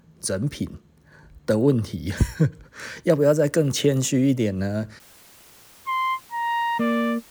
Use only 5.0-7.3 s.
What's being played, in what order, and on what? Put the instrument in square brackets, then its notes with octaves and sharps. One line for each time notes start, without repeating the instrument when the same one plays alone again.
[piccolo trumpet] C6
A#5
[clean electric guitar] A#3 [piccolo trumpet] D5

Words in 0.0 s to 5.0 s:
人品的问题？要不要再更谦虚一点呢？